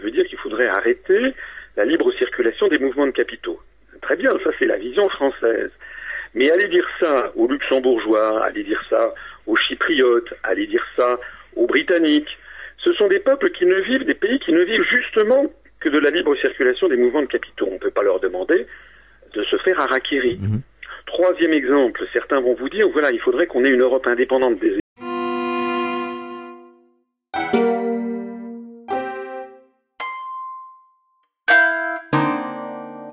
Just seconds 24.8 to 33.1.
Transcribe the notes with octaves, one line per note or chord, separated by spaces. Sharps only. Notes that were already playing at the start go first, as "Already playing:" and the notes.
B3 F4
E2 E4 F#5 G5
G3 A#3 A#4
C4 G4 G5
C6
E4 F5 G6
D3 A#3 C4 D4 D#4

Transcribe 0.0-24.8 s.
veut dire qu'il faudrait arrêter la libre circulation des mouvements de capitaux. Très bien, ça c'est la vision française. Mais aller dire ça aux luxembourgeois, aller dire ça aux chypriotes, aller dire ça aux britanniques, ce sont des peuples qui ne vivent, des pays qui ne vivent justement que de la libre circulation des mouvements de capitaux. On ne peut pas leur demander de se faire harakiri. Troisième exemple, certains vont vous dire, voilà, il faudrait qu'on ait une Europe indépendante des